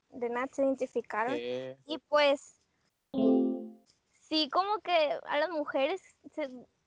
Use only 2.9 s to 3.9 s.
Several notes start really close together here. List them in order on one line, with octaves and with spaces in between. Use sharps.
C4 A3 F4 G4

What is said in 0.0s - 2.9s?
de Nat, se identificaron. Y pues,